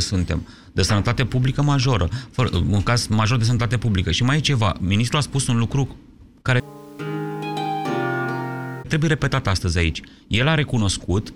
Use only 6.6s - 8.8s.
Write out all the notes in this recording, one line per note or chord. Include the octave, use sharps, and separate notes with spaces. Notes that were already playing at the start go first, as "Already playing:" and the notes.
Already playing: D3 G#3
D#3 G#3
G#5
G5
C3 F3 A#3 D5
A#4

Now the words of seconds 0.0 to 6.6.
suntem. De sănătate publică majoră, fără, un caz major de sănătate publică. Și mai e ceva, ministrul a spus un lucru care